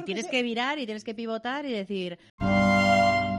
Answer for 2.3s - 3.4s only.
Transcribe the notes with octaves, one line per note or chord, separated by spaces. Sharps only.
B1 G2 G3 F5 C6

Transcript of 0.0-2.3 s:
que tienes ese- que virar y tienes que pivotar y decir,